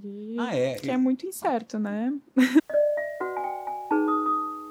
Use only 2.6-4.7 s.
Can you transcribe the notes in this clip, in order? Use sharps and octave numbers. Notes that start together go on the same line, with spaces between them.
D#5
D5
E5
F#4 B4 F#5
G#5
G5
G#5
D#4 G#4 B4 A5
D#6
D#6